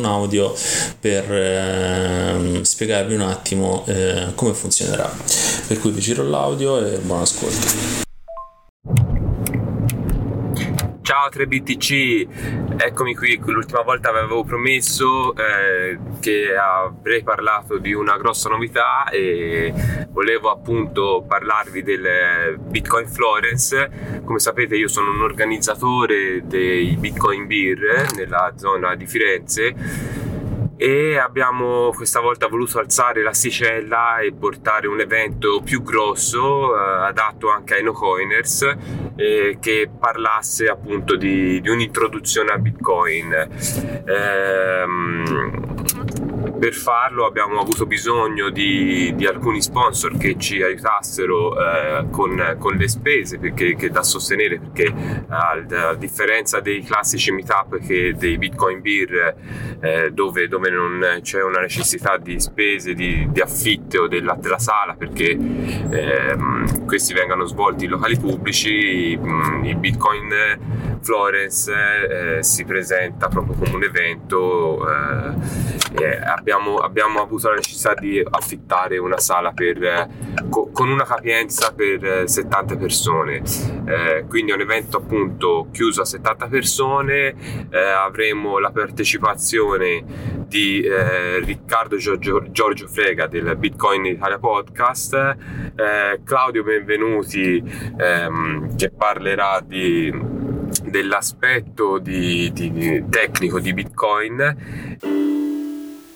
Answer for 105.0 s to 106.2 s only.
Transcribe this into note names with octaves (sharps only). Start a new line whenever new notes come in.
D4 E4 G4 A#4